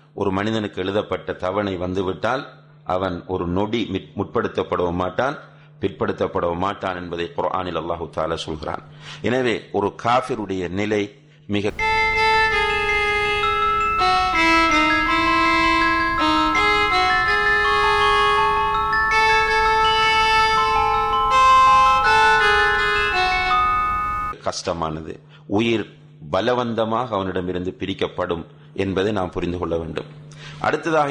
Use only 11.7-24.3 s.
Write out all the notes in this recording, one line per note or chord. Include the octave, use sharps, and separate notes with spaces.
A4 C7
C7
A4 C7
A6
G#4 C7
E7
C7
C7
E7
E6
E6
E7
F#4 E6
E6
E4 C7
E6
D#4 C7
G#6
E4 C6
C6
C7
C6
G#6
G#6
D#4 E6
E6
G#4 C7
C7
F#4 E6
A6
G#4 A6
A6
C#6
A5
C#6
C#6
A5
A5
E6
A6
A4 C#7
G#6
A4 G#6
E6
F#7
C#7
C#7
E6
C6
G#5
E6
C6
C5 C6
C6
G#5
E6
A4 F#6
F#6
G#4 A6
A6
G#4 A6
E7
F#4 E7
C#7
D#6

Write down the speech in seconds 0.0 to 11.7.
ஒரு மனிதனுக்கு எழுதப்பட்ட தவணை வந்துவிட்டால் அவன் ஒரு நொடி மிட்- முற்படுத்தப்படவும் மாட்டான் பிற்படுத்தப்படவும் மாட்டான் என்பதை குரானில் அல்லாஹு தாலா சொல்கிறான். எனவே ஒரு காஃபிருடைய நிலை மிக